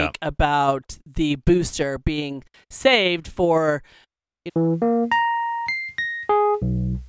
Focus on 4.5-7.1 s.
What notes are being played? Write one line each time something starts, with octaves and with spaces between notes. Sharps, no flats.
E3
A#3
A#5
C7
A#6
G#4
B1